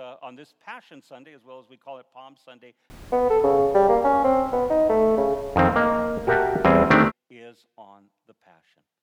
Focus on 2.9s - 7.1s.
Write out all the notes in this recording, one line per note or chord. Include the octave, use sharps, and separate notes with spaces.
B3
A4
C#3
G3
A#3
C#4
C4
B3
D#4
A3
C#3
F2 D#3 C4
A#3 D#5
F#4 G4 A#4 E5 F#5 A5
E2 G3 C4 G#4
D#3 A3 C4 D4 G4 D5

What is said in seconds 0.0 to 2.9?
uh, on this Passion Sunday, as well as we call it Palm Sunday,